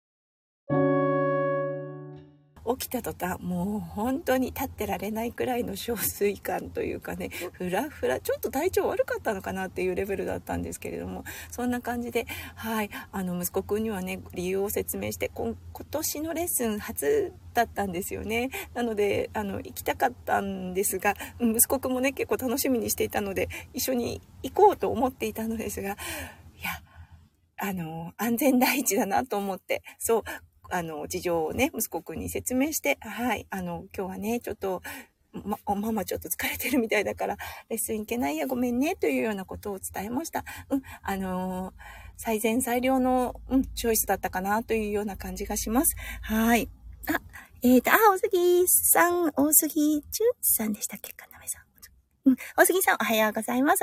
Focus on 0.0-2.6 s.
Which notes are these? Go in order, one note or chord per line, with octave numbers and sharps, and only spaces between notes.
D3 C#4 F#4 C#5